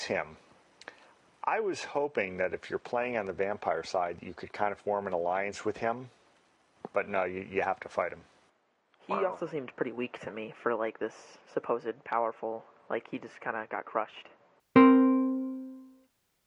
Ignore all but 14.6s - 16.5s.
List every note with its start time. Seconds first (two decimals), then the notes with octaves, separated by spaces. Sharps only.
14.76 C4 A#4 C5